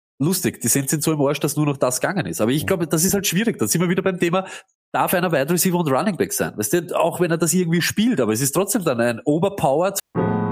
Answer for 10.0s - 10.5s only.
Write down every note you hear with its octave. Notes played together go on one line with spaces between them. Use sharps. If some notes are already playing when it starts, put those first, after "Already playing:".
A2 F3 G#3 B3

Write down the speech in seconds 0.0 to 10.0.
lustig, die sind, sind so im Arsch, dass nur noch das gegangen ist. Aber ich glaube, das ist halt schwierig. Da sind wir wieder beim Thema, darf einer Wide Receiver und Running Back sein? Weißt du, auch wenn er das irgendwie spielt, aber es ist trotzdem dann ein Overpowered